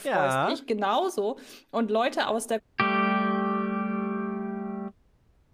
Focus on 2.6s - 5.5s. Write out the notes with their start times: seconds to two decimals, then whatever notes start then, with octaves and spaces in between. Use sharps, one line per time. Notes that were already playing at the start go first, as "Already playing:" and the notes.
2.80 G3 A3 G4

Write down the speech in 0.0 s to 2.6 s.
freust. Ja. Ich genauso. Und Leute aus der